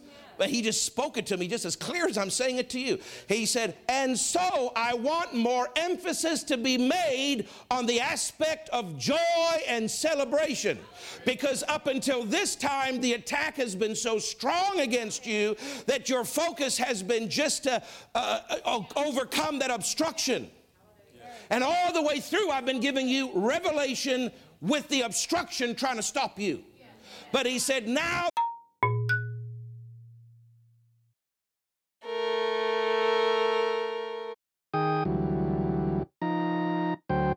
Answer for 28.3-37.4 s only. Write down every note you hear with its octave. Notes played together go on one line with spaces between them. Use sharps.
A#5
A#2
F#6
A3 A#4
D#3 G#4 G5 D#6
D2 E3 F#3 G3
F3 D#4 A#5
D2 F#3 C5 G5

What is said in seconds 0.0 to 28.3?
But he just spoke it to me just as clear as I'm saying it to you. He said, And so I want more emphasis to be made on the aspect of joy and celebration. Because up until this time, the attack has been so strong against you that your focus has been just to uh, uh overcome that obstruction. And all the way through, I've been giving you revelation with the obstruction trying to stop you. But he said, now